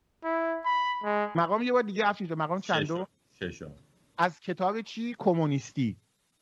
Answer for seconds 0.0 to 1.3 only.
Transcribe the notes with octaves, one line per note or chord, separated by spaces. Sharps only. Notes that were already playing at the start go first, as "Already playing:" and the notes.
E4
B5
G#3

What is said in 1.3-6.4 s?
مقام یه بار دیگه افشین مقام چندم؟ ششم. از کتاب چی؟ کمونیستی.